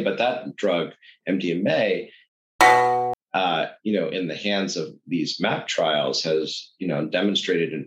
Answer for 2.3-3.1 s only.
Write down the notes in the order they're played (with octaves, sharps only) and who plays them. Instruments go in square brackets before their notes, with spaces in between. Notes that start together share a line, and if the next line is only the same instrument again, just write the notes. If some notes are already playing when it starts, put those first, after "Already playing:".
[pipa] B2